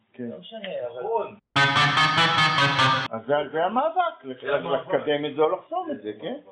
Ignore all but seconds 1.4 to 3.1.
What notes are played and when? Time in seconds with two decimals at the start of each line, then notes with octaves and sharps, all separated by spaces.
1.56 C#3
1.77 D3
1.97 D#3
2.17 E3
2.38 D#3
2.58 C#3
2.79 C3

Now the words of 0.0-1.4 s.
כן. לא משנה, אבל... נכון.